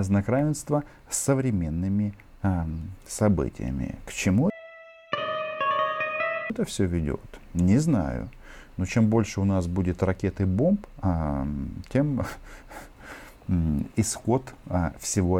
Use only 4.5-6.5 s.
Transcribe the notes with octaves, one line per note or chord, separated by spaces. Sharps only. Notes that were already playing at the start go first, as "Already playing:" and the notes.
Already playing: E5
D5
D#5
C#5
D5
D#5
D#5
E5